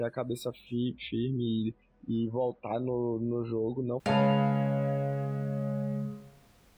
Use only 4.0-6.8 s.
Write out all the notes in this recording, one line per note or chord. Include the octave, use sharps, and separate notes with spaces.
C#3 G#3 B4 C#5 F5 A5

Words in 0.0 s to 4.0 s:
a cabeça fi, firme e, e, voltar no, no jogo. Não